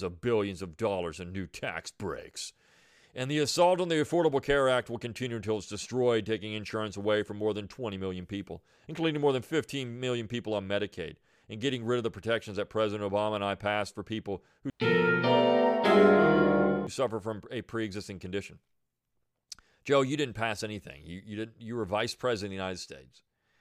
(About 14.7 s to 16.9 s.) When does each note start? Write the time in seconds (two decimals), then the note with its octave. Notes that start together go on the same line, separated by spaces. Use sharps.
14.81 B2 F3 A4 A#4
15.24 A3 B3 G4 C5 D5 A#5
15.84 G2 G3 G#3 F4 F#4 E5
16.18 D2 D#3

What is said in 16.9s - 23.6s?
suffer from a pre existing condition. Joe, you didn't pass anything. You, you, didn't, you were vice president of the United States,